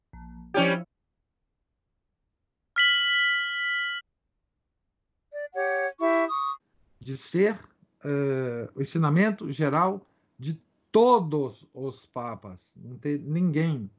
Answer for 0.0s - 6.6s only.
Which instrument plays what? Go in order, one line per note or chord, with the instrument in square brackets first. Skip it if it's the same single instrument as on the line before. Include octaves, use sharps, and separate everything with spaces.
[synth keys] A#1
[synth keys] F3 E4 C#5 [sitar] G3 C#4 G4
[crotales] F6 B6 F#7
[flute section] D5
G4 C#5 F#5
E4 G4 E5 C#6
C#6 D#6